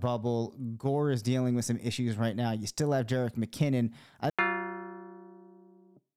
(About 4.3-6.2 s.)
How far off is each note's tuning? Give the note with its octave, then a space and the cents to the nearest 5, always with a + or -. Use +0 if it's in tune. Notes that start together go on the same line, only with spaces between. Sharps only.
F#3 +45 F4 +0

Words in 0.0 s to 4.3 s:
bubble. Gore is dealing with some issues right now. You still have Jerick McKinnon. I